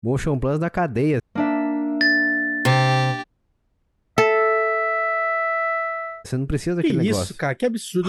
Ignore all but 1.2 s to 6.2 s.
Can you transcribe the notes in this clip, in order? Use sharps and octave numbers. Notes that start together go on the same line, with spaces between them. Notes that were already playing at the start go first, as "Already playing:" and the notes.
A#3 D4 E5
A6
C3 G4
A4 E5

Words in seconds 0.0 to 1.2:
Motion Plus na cadeia.